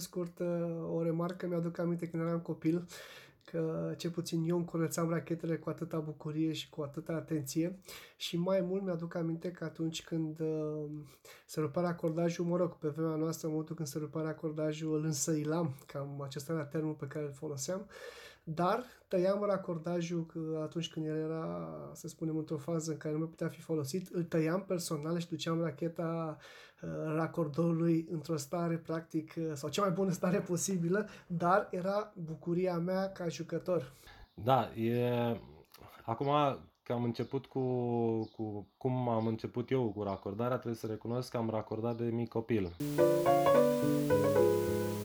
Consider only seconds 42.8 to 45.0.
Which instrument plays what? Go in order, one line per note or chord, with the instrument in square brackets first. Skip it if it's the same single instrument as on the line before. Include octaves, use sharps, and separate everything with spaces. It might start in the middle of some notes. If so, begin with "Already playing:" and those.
Already playing: [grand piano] D3
[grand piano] F3 [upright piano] B4 D5
[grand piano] D3 [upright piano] C#5 F5
[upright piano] C#5
[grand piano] B3 [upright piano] B4 D5
[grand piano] D3
[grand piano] G#2 [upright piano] B4
[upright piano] C#5
[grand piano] F3 [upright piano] G#4 B4
[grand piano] G#2